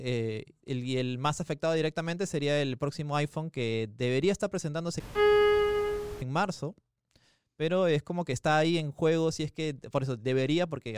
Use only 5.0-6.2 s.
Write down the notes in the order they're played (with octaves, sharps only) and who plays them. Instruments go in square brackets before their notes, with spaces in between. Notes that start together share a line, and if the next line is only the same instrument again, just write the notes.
[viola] G#4